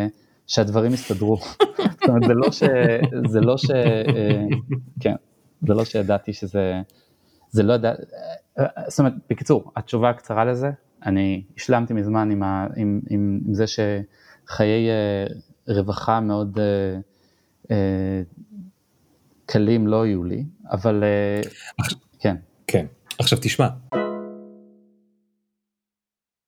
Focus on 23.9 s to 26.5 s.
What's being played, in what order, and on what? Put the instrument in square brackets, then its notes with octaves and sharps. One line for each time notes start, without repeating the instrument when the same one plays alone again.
[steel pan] G#3 F4 B4 D#5 E5 B5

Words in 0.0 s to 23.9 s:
שהדברים יסתדרו. זאת אומרת, זה לא ש... זה לא ש... אה, כן, זה לא שידעתי שזה... זה לא ידע... זאת אומרת, בקיצור, התשובה הקצרה לזה, אני השלמתי מזמן עם, ה... עם, עם, עם זה שחיי אה, רווחה מאוד אה, קלים לא יהיו לי, אבל כן. כן. עכשיו תשמע,